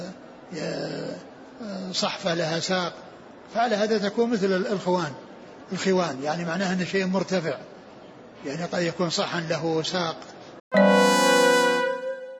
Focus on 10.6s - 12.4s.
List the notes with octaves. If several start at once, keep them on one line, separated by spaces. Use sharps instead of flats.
F3 G3 B3 C#4 B4 C5 D5